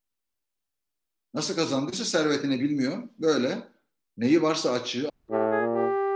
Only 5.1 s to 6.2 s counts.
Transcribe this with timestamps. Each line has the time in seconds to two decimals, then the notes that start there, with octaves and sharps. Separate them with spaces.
5.30 A2 G4
5.50 G#4
5.60 A#2
5.69 G4